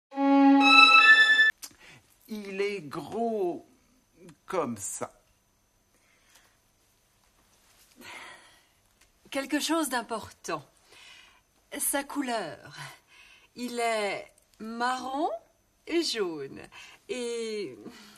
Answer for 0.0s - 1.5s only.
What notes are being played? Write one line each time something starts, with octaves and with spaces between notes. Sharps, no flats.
C#4
E6
A6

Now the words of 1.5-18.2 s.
Il est gros comme ça. Quelque chose d'important. Sa couleur. Il est marron et jaune. Et